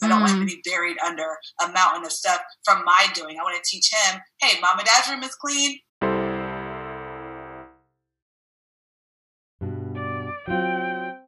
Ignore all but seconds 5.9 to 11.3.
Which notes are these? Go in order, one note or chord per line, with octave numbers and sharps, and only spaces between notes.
C2 G3 E4 A4 C5 C6
G2 B2
D5
F#3 C4 F4 G5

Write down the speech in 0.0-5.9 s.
I don't mm-hmm. want him to mm-hmm. be buried under a mountain of stuff from my doing. I want to teach him, hey, mom and dad's room is clean.